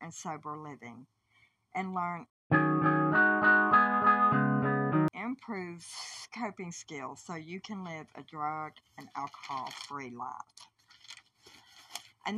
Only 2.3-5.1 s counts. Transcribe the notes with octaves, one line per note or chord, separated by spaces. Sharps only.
D#3 F#3 C#4 G#4
D#3 F#3 C#4 G#4
G#3 D#4 F#4
G#3 D#4 F#4
G#3 B3 G#4
G#3 B3 G#4
C#3 G#3 B3
C#3 G#3 B3
D#3 F#3 D#4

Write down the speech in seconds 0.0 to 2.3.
and sober living and learn